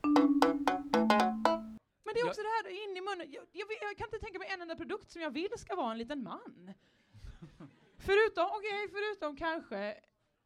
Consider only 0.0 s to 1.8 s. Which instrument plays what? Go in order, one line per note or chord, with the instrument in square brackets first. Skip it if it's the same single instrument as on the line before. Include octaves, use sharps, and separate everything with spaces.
[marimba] D4
[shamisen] E3 [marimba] C#4
[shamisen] E3
F#3
[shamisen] E3 [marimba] A3
[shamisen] G#3
F#3
E4